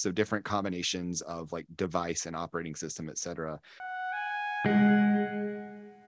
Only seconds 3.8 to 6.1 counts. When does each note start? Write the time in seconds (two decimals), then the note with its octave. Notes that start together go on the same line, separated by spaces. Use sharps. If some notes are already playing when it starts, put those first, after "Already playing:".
Already playing: F#5
4.13 G#5
4.66 G#3 F#5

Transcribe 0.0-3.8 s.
So different combinations of like device and operating system, et cetera,